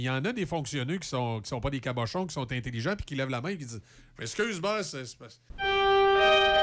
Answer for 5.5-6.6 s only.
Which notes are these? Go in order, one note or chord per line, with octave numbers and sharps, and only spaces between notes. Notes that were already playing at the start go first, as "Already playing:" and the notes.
G4 G5
D#5 G5